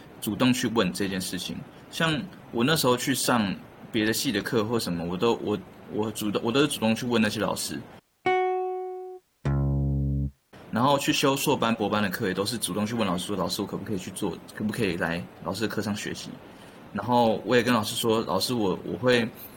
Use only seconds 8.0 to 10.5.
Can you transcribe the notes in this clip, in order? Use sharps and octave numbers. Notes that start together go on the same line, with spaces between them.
F#4
C#2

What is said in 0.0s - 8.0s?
主动去问这件事情。像我那时候去上别的系的课或什么，我都我我主动我都是主动去问那些老师，